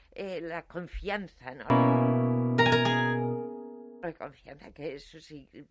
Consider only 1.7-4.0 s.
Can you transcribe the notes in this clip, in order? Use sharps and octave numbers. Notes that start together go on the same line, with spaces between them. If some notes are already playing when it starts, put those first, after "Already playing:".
Already playing: B2 A#3 C#4 E4 E5
A#4 A#5
G#5
A#4 A#5
G#4 G#5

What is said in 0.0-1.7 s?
eh, la confianza, ¿no?